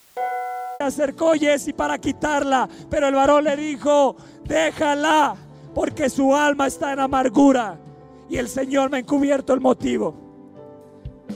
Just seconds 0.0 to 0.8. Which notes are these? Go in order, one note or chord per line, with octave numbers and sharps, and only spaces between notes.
B4 F#5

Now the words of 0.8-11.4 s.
acercó Jesse para quitarla. Pero el varón le dijo, déjala, porque su alma está en amargura y el Señor me ha encubierto el motivo.